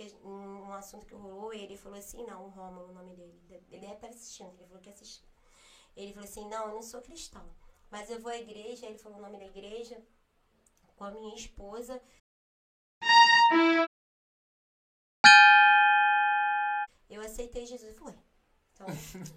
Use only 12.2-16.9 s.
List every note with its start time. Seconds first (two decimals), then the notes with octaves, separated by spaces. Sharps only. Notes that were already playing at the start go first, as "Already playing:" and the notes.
13.05 A#5
13.50 E4
15.24 G#5 F6 G6 A6 D#7 G7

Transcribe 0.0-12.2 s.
um assunto que rolou, ele falou assim, não, o Rômulo, o nome dele. Ele deve estar assistindo, ele falou que assistiu. Ele falou assim, não, eu não sou cristão. Mas eu vou à igreja, ele falou o nome da igreja, com a minha esposa,